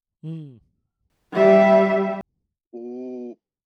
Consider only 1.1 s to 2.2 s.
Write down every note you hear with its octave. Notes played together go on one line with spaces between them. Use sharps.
G3 E5